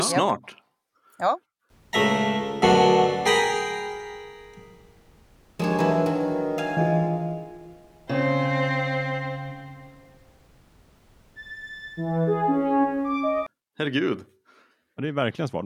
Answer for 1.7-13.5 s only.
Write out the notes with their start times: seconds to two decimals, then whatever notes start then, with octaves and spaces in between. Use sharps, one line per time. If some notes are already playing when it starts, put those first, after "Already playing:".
1.93 C#2 A3 E5 A#5
2.62 F#2 B2 D3 F#3 A3 D4
3.26 G#4 A#4 G5 A#5 B5 D#6
5.59 D#2 F3 G#3 D4 C#5
5.79 E3 F#3 A#4 B4
6.06 D#3 F#3
6.58 F5 G#5
6.77 E3 G#3 F4
8.09 C#3 C4
11.36 A6
11.97 E3
12.27 G#4
12.48 C#4
13.04 D6
13.23 D#5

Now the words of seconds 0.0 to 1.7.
snart. Ja.